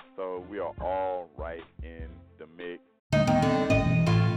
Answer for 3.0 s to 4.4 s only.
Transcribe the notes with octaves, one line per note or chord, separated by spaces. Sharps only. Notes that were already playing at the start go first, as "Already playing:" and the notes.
D3 G3 A3 D#4
D#3 B3
D3 C4
G#1 A2 C#4 D#5
B2 E3
A2 F4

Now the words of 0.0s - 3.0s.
So we are all right in the mix.